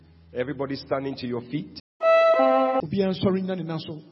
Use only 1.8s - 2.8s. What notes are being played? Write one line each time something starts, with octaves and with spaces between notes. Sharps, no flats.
E5
C4